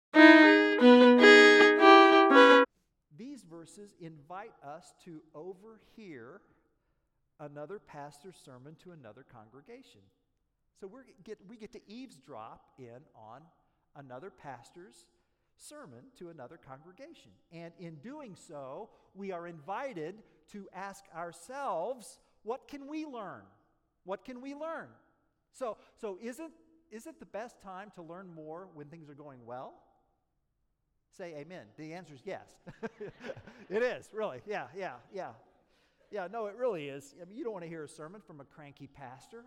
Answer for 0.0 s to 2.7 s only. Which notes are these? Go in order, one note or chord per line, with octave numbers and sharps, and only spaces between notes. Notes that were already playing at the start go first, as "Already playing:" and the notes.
D#4 E4
G#4
B3 B4
D#4 G#4
E4 G4
C#4 B4